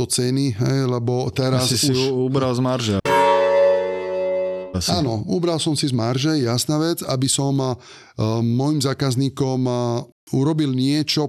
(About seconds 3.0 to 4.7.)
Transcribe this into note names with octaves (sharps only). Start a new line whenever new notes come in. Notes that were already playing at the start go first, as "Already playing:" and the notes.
F#2 A4